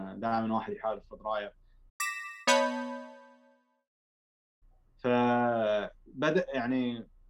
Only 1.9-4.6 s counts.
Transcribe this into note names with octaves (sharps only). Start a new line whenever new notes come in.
D6 A#6 B6 E7
B3 C#5 D#5 A5 B5 G6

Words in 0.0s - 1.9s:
دائما واحد يحاول في رأيه.